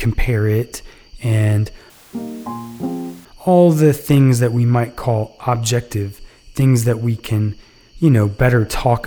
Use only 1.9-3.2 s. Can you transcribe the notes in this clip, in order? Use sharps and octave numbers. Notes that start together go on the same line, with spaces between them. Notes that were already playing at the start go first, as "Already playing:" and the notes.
G3 A#3 D#4
A#2 G#5 C6
F3 G#3 C4